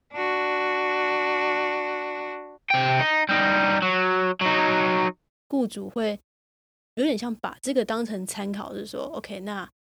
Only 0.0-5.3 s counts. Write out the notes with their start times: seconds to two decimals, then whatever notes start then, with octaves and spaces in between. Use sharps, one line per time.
0.13 D4 F#4
2.71 C3 G5
3.00 D#4
3.29 G3 D#4
3.82 F#3
4.41 F#3 D#4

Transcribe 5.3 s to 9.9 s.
雇主会。有点像把这个当成参考，是说，OK，那